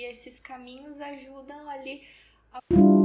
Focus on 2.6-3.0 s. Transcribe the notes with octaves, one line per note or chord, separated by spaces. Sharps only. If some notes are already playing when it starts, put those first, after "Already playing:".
G3 D4 E4 F4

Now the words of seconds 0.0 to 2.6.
esses caminhos ajudam ali a